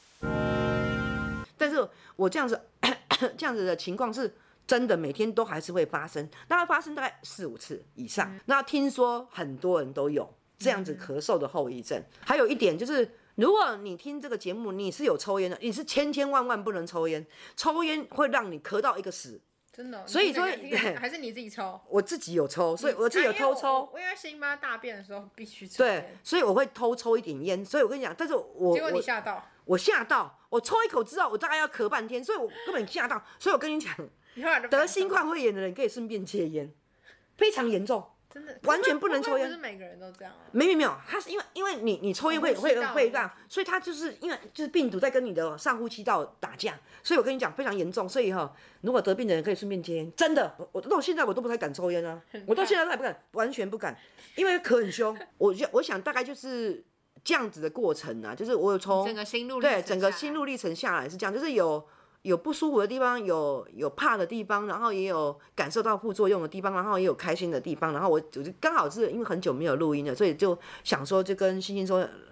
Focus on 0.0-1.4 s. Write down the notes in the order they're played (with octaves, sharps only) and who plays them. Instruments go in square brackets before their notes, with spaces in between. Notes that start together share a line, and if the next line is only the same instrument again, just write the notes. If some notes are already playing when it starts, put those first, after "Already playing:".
[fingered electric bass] A1 D2 [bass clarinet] B2 [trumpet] C4 [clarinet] A#4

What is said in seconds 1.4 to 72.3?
但是我这样子这样子的情况是。真的每天都还是会发生，大概发生大概四五次以上。嗯、那听说很多人都有这样子咳嗽的后遗症。嗯、还有一点就是，如果你听这个节目，你是有抽烟的，你是千千万万不能抽烟，抽烟会让你咳到一个死。真的、哦，所以说还是你自己抽。我自己有抽，所以我自己有偷抽。我因为辛巴大便的时候必须抽。对，所以我会偷抽一点烟。所以我跟你讲，但是我结果你吓到，我吓到，我抽一口之后，我大概要咳半天，所以我根本吓到。所以我跟你讲。得新冠肺炎的人可以顺便戒烟，非常严重，真的完全不能抽烟。不是每个人都这样啊？没有没有，他是因为因为你你抽烟会会会这样，所以他就是因为就是病毒在跟你的上呼吸道打架，所以我跟你讲非常严重。所以哈，如果得病的人可以顺便戒烟，真的，我我到现在我都不太敢抽烟啊，我到现在都还不敢，完全不敢，因为咳很凶。我就我想大概就是这样子的过程啊，就是我有从整个心路对整个心路历程下来是这样，就是有。有不舒服的地方，有有怕的地方，然后也有感受到副作用的地方，然后也有开心的地方，然后我我就刚好是因为很久没有录音了，所以就想说就跟星星说，